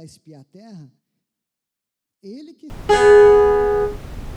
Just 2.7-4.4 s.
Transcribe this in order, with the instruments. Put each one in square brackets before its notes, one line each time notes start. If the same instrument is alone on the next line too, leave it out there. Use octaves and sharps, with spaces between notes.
[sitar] B3 G#4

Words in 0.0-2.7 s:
espiar a terra, ele que